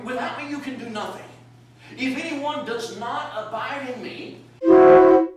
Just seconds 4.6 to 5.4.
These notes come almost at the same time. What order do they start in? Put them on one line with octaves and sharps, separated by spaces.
C5 E4 F#4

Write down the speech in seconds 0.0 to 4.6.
Without me you can do nothing. If anyone does not abide in me,